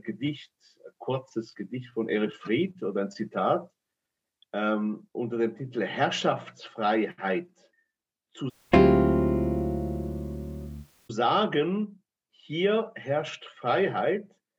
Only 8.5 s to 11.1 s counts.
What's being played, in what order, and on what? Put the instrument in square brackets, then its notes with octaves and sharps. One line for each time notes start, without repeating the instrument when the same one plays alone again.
[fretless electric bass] D2 [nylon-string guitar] F#3 G#3 G4 [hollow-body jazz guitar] C4 E4 F4